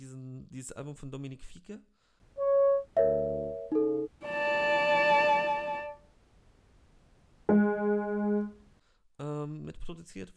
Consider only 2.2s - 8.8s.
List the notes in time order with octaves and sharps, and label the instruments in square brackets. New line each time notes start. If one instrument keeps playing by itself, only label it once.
[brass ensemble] C#5
[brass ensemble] D2 [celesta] A#4 C#5 E5
[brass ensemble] C#3 [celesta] D#4 A4
[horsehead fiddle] D5 A5
[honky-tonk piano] G#3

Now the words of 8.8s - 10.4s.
ähm, mitproduziert,